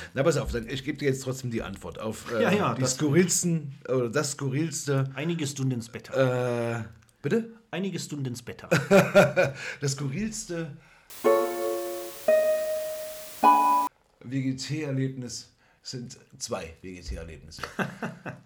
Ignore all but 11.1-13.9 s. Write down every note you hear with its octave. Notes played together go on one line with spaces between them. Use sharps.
F4 A4 C#5
D#5
D4 G#5 B5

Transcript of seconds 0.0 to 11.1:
Na, pass auf, dann- ich gebe dir jetzt trotzdem die Antwort auf äh, Ja, ja, die das- skurrilsten oder das skurrilste. Einige Stunden ins Bett. Äh, bitte? Einige Stunden ins Bett. Das skurrilste